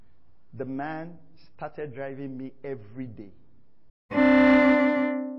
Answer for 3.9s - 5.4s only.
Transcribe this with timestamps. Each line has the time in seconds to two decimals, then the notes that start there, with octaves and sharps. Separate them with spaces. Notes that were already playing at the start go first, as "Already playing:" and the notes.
4.13 C4 D4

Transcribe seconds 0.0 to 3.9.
the man started driving me every day.